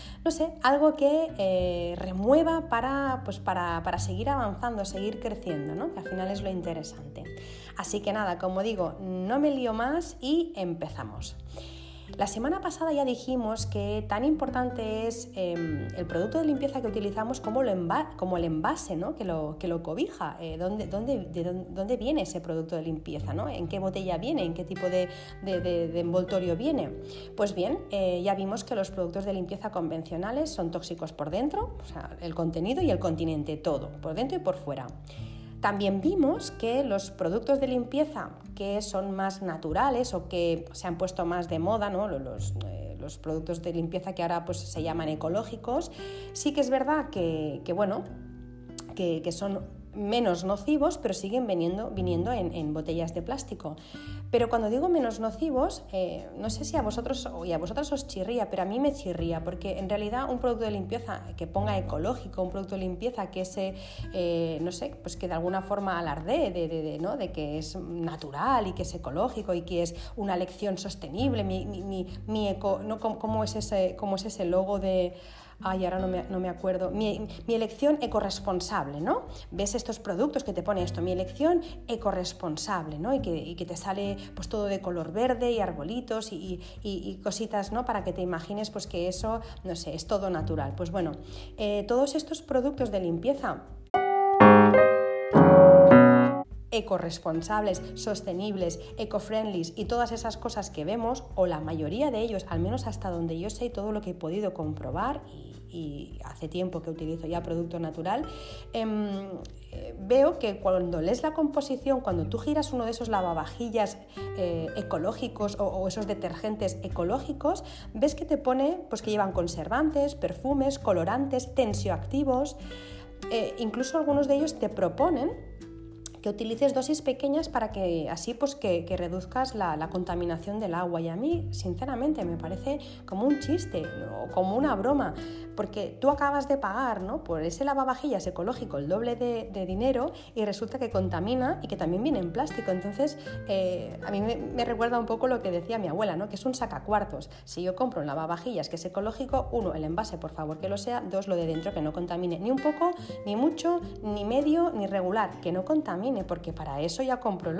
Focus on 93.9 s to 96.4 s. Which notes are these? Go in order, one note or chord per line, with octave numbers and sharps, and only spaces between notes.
G4 F#5
G#2 C5 C#6
C5 D#5
F2 D#3 F#3 G#3 C#4 B5
B2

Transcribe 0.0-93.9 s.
no sé, algo que eh, remueva para, pues para, para seguir avanzando, seguir creciendo, ¿no? que al final es lo interesante. Así que nada, como digo, no me lío más y empezamos. La semana pasada ya dijimos que tan importante es em, el producto de limpieza que utilizamos como, el envase ¿no? que, lo, que lo cobija, eh, ¿dónde, dónde, de dónde viene ese producto de limpieza, ¿no? en qué botella viene, en qué tipo de, envoltorio viene. Pues bien, eh, ya vimos que los productos de limpieza convencionales son tóxicos por dentro, o sea, el contenido y el continente, todo, por dentro y por fuera. También vimos que los productos de limpieza que son más naturales o que se han puesto más de moda, ¿no? los, eh, los productos de limpieza que ahora pues, se llaman ecológicos, sí que es verdad que, bueno, que, que son menos nocivos, pero siguen viniendo, viniendo en, botellas de plástico. Pero cuando digo menos nocivos, eh, no sé si a vosotros y a vosotros os chirría, pero a mí me chirría, porque en realidad un producto de limpieza que ponga ecológico, un producto de limpieza que se, eh, no sé, pues que de alguna forma alarde de, ¿no? de que es natural y que es ecológico y que es una elección sostenible, mi, mi, eco, ¿no? ¿Cómo, es ese, ¿Cómo es ese logo de ay, ahora no me, acuerdo, mi, elección ecoresponsable, ¿no? Ves estos productos que te pone esto, mi elección ecoresponsable, ¿no? Y que, te sale pues todo de color verde y arbolitos y, cositas, ¿no? Para que te imagines pues que eso, no sé, es todo natural. Pues bueno, eh, todos estos productos de limpieza